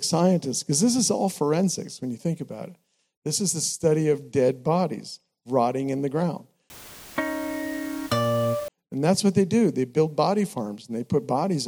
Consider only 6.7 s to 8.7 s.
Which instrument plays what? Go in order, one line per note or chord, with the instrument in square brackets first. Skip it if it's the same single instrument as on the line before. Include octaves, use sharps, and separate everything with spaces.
[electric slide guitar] C#4 D#4
[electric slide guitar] A#2 [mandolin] D5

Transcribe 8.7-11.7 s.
And that's what they do. They build body farms and they put bodies